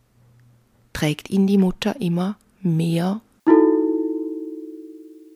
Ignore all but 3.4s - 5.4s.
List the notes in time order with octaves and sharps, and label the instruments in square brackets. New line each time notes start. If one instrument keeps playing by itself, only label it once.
[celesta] D#4 E4 F#4 A4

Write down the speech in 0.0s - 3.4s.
trägt ihn die Mutter immer mehr